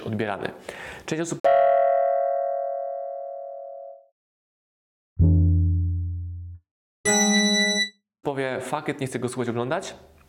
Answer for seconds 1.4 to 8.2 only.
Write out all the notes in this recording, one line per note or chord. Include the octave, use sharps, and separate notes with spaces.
C#5 E5 F5
F2 E3 D4
G3 G#3 G#4 B6